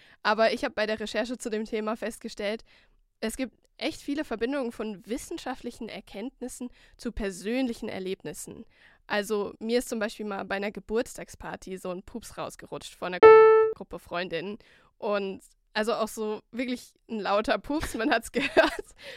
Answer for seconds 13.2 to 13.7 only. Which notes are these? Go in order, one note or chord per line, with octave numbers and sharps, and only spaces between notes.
A4